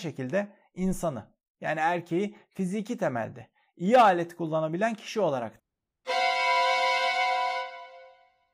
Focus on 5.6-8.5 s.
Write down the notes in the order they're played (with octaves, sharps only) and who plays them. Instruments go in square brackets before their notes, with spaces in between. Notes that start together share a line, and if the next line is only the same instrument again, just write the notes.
[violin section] C5 F5 F#5 B5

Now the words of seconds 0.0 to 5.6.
şekilde insanı yani erkeği fiziki temelde iyi alet kullanabilen kişi olarak